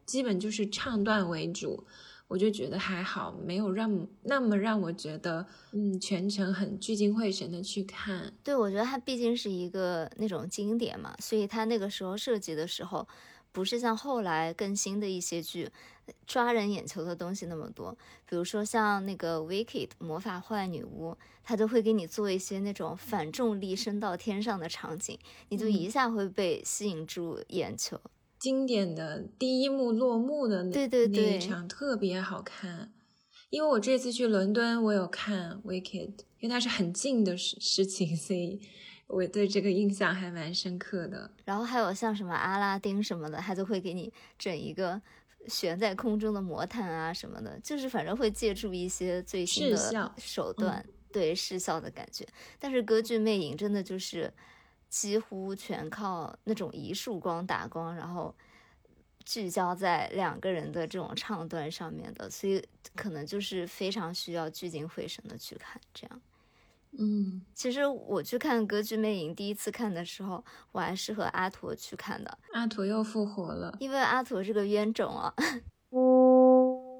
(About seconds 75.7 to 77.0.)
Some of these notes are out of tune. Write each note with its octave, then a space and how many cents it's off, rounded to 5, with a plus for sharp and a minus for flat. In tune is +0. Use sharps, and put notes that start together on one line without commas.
C4 -30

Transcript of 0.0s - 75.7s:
基本就是唱段为主，我就觉得还好，没有让那么让我觉得，嗯，全程很聚精会神的去看。对，我觉得它毕竟是一个那种经典嘛，所以它那个时候设计的时候，不是像后来更新的一些剧抓人眼球的东西那么多。比如说像那个《Wicked》魔法坏女巫，它就会给你做一些那种反重力升到天上的场景，你就一下会被吸引住眼球。经典的第一幕落幕的那那一场特别好看，因为我这次去伦敦，我有看《Wicked》，因为它是很近的事事情，所以 我对这个印象还蛮深刻的。然后还有像什么阿拉丁什么的，他就会给你整一个悬在空中的魔毯啊什么的，就是反正会借助一些最新的手段，对视效的感觉。但是歌剧魅影真的就是。几乎全靠那种一束光打光，然后聚焦在两个人的这种唱段上面的，所以可能就是非常需要聚精会神的去看。这样，嗯，其实我去看歌剧魅影第一次看的时候，我还是和阿驼去看的。阿驼又复活了，因为阿驼是个冤种啊。